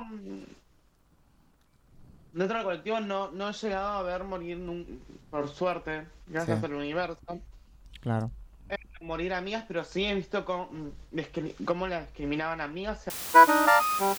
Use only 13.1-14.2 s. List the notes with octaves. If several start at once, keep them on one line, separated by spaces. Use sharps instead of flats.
E4 B4
D4 D#4 D#5
D5 F5 A5 A#5
D#6
G3